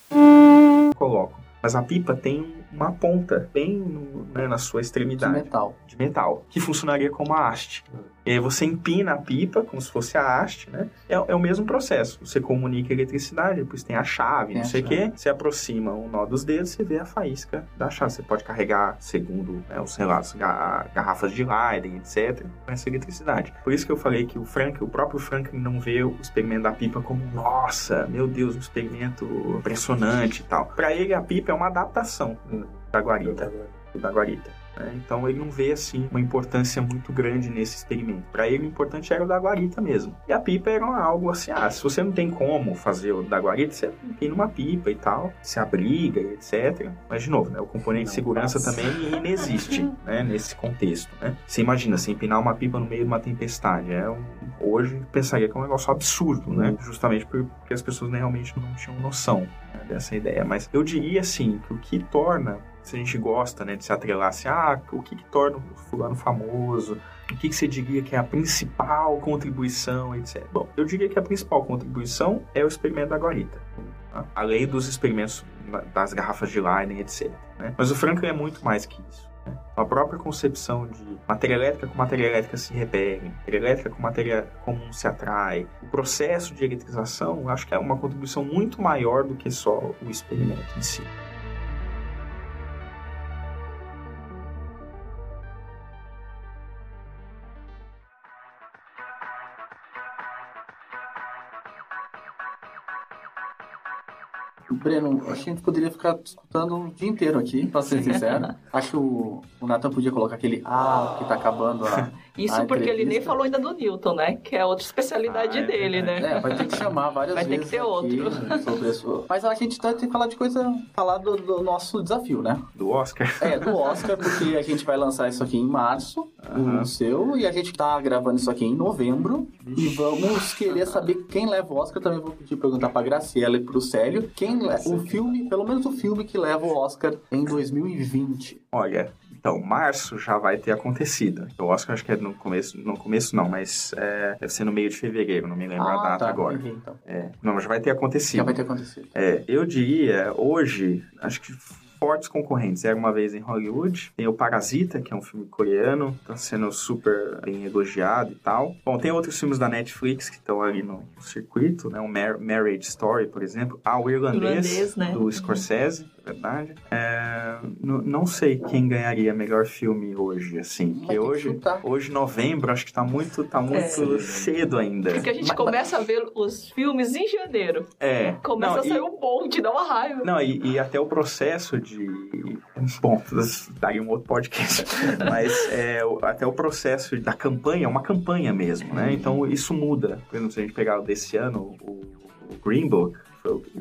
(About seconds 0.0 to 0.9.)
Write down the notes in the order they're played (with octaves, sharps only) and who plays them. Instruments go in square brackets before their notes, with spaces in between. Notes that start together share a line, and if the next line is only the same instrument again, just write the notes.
[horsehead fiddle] D4